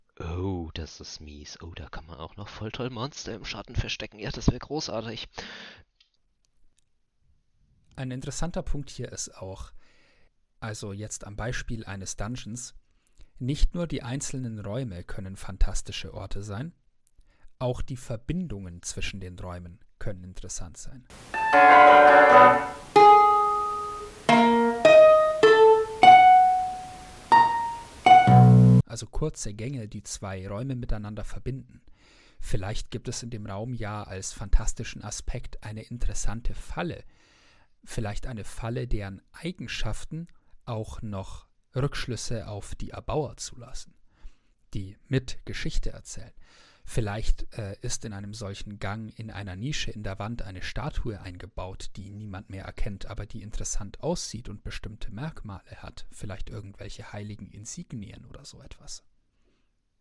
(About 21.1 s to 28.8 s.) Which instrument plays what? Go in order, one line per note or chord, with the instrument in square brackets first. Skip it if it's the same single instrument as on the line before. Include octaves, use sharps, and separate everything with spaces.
[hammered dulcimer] A5
D3 C#4 D4
C5 F5 F#5 B5
F#3 G3 A#4
F#3 C#4 D4
B2 F#3 B3 A4
[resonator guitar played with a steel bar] G#4
A#3
D#5
A4
[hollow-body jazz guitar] F#5
A#5
F#5
B1